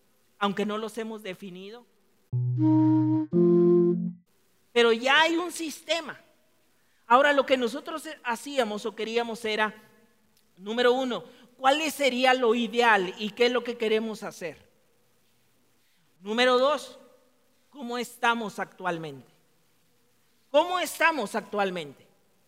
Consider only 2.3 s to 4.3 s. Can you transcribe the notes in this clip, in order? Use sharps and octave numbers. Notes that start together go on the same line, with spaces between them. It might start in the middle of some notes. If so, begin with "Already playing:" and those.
B2
D#4
F3 A3 F4